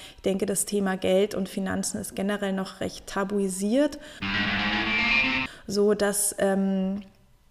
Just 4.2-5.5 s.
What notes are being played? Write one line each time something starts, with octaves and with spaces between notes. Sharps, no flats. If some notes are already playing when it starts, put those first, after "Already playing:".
G2
G#2
G2
G#2
A2
A2
A#2
C3
C3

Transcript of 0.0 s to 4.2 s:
ich denke, das Thema Geld und Finanzen ist generell noch recht tabuisiert,